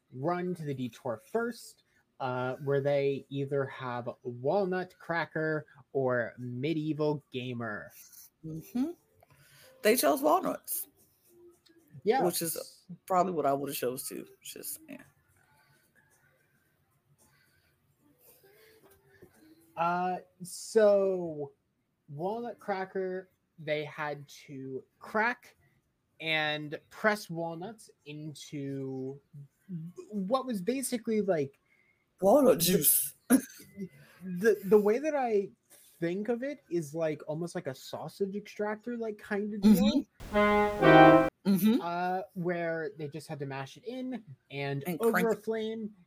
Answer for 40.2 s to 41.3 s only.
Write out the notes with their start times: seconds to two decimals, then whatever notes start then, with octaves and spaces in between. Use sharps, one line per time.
40.34 G#3
40.82 D#3 C4 E4 F#4 G4 G5